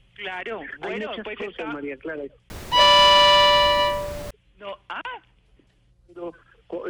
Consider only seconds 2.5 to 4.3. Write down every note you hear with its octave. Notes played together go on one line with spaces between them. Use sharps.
D5 B5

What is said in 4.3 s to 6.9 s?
No, ah,